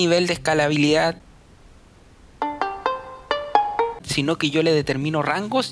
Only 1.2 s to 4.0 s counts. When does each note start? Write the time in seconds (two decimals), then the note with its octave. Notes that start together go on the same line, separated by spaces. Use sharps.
2.42 D4
2.61 G4
2.86 C5
3.31 D5
3.55 G#5
3.79 A#4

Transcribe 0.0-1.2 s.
nivel de escalabilidad,